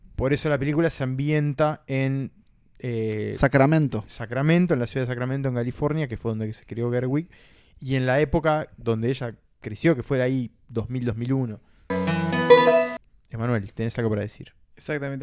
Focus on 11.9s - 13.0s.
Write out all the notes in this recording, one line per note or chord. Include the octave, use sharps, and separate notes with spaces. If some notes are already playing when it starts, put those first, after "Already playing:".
Already playing: F#2 B4
E3
B3
B4
B3
E5